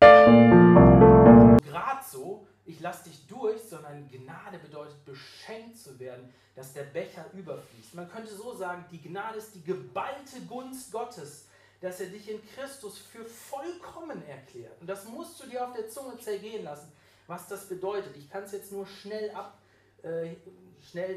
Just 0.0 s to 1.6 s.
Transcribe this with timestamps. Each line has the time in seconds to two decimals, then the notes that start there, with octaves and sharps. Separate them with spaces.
0.02 A3 D5 F5
0.27 A#2
0.51 F3
0.76 C2
1.01 A3
1.26 A#2